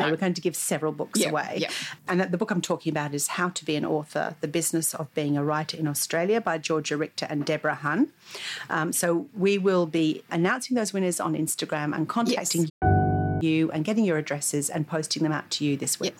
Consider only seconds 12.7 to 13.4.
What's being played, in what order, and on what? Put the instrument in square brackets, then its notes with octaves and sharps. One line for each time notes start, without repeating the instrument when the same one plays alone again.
[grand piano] G1 G2 E3 G3 F#5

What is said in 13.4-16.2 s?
you and getting your addresses and posting them out to you this week.